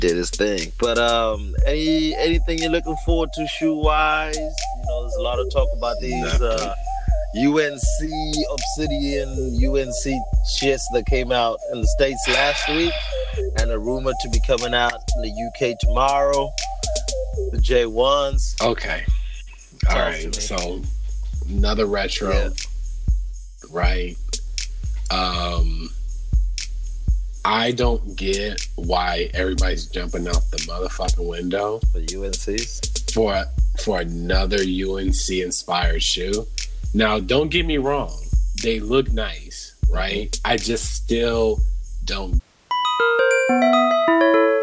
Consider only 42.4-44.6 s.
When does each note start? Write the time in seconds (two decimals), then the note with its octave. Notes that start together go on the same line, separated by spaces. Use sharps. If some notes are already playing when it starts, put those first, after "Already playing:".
42.71 B5
42.85 D#6
43.00 A#4
43.19 C5
43.31 D7
43.49 B3
43.62 E5
43.73 D#6
43.91 E5
44.08 E4
44.21 C#5
44.34 A4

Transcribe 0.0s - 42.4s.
did his thing. But um, any anything you're looking forward to shoe wise? You know, there's a lot of talk about these uh, UNC Obsidian UNC shits that came out in the states last week, and a rumor to be coming out in the UK tomorrow. The J ones. Okay. All right. So another retro, Yeah. right? Um, I don't get why everybody's jumping out the motherfucking window for UNCs. for for another UNC inspired shoe. Now, don't get me wrong; they look nice, right? I just still don't